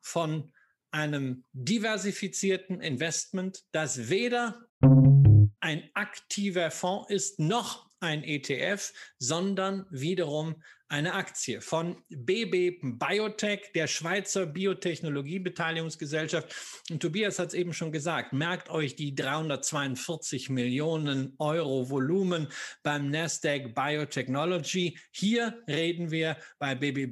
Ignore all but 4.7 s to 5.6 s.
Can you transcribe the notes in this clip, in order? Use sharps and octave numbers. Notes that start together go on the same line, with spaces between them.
C#3 C4
C#3
G#2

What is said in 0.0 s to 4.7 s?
von einem diversifizierten Investment, das weder